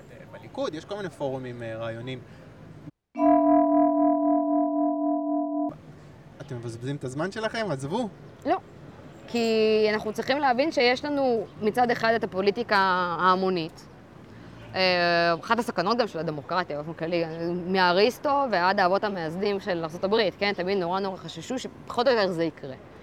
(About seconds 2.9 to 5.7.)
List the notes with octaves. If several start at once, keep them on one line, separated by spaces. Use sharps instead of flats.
B3 D4 E5 F5 B5